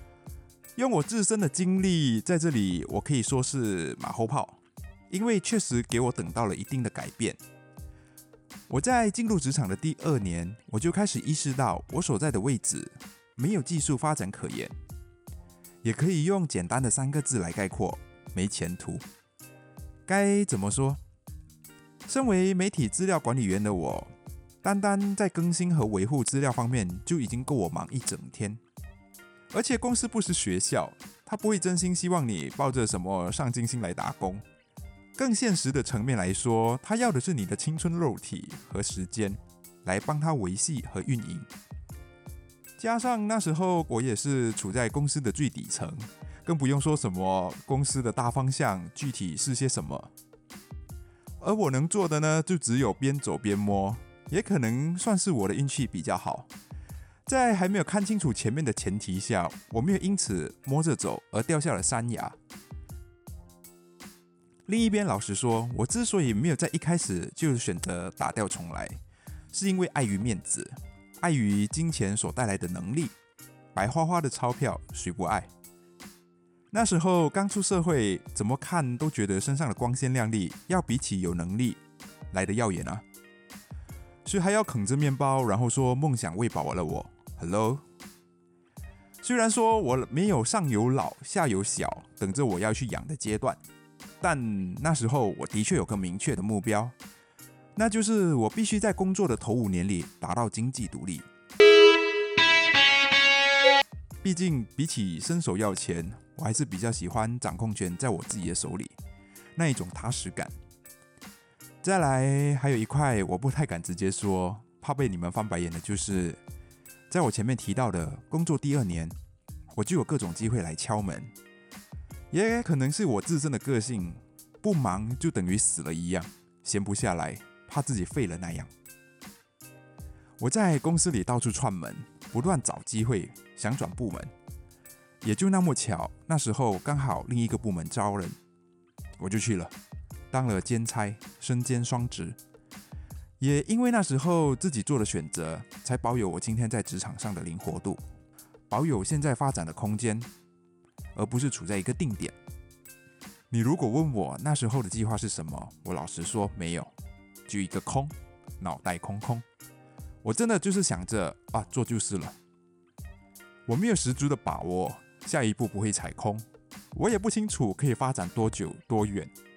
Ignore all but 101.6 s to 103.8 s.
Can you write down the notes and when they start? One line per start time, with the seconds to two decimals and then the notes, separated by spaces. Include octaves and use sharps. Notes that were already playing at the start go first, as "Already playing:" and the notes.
Already playing: E4 G#4
102.38 E4
102.75 C#4
103.13 C#4
103.64 C5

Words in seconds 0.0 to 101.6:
用我自身的经历在这里，我可以说是马后炮。因为确实给我等到了一定的改变。我在进入职场的第二年，我就开始意识到我所在的位置没有技术发展可言，也可以用简单的三个字来概括：没前途。该怎么说？身为媒体资料管理员的我，单单在更新和维护资料方面就已经够我忙一整天。而且公司不是学校，他不会真心希望你抱着什么上进心来打工。更现实的层面来说，他要的是你的青春肉体和时间，来帮他维系和运营。加上那时候我也是处在公司的最底层，更不用说什么公司的大方向具体是些什么。而我能做的呢，就只有边走边摸，也可能算是我的运气比较好，在还没有看清楚前面的前提下，我没有因此摸着走而掉下了山崖。另一边，老实说，我之所以没有在一开始就选择打掉重来，是因为碍于面子，碍于金钱所带来的能力。白花花的钞票，谁不爱？那时候刚出社会，怎么看都觉得身上的光鲜亮丽，要比起有能力来的耀眼啊！谁还要啃着面包，然后说梦想喂饱了我？Hello，虽然说我没有上有老下有小等着我要去养的阶段。但那时候我的确有个明确的目标，那就是我必须在工作的头五年里达到经济独立。